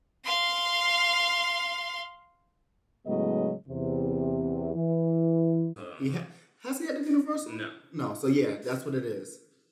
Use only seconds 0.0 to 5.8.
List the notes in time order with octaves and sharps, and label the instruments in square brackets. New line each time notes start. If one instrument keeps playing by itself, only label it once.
[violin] F5 C6
[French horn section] A2 C#3 F#3 G#3 B3 D#5
E2 C3
E3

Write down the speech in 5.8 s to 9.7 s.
hold on, He ha- has he had the Universal? No. No. So yeah, that's what it is.